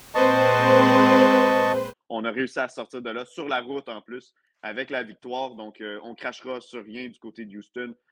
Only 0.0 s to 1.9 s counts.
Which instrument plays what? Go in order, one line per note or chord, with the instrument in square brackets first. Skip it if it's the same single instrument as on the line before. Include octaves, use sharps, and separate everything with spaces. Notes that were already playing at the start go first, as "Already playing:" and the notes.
[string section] A#2 G#3 C4 [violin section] B4 C5 [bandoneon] D#5 A5 C#6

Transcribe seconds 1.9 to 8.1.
On a réussi à sortir de là sur la route en plus avec la victoire. Donc, euh, on crachera sur rien du côté de Houston.